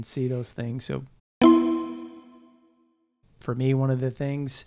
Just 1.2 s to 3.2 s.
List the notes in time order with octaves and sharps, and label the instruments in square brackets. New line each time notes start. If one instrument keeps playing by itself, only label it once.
[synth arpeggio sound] B3 E4 C6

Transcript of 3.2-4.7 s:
for me, one of the things